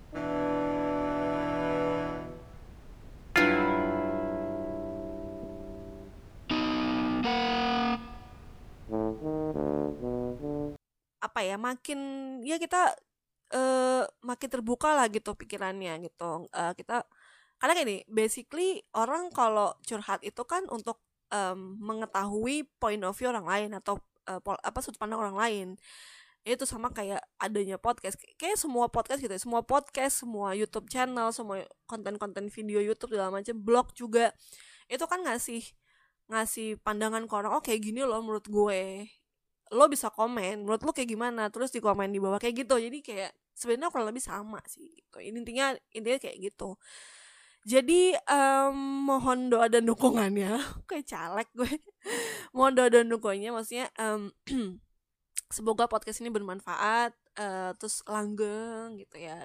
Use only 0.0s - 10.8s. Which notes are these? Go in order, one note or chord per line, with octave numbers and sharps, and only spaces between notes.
B2 E3 D4
G2 F#3 E4 F4
B3 D#4
A#3 A#4 F#5
A2
D#3
D2
B2
D3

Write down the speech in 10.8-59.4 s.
apa ya makin ya kita uh, makin terbuka lah gitu pikirannya gitu. Uh, kita karena gini basically orang kalau curhat itu kan untuk um, mengetahui point of view orang lain atau uh, apa sudut pandang orang lain. Itu sama kayak adanya podcast. Kayak semua podcast gitu ya. Semua podcast semua YouTube channel semua konten-konten video YouTube segala macam blog juga. Itu kan ngasih ngasih pandangan ke orang oh gini loh menurut gue. Lo bisa komen menurut lo kayak gimana? Terus di komen di bawah kayak gitu. Jadi kayak sebenarnya kurang lebih sama sih gitu. Intinya intinya kayak gitu. Jadi um, mohon doa dan dukungannya. Kayak caleg gue? Mohon doa dan dukungannya maksudnya um, semoga podcast ini bermanfaat uh, terus langgeng gitu ya.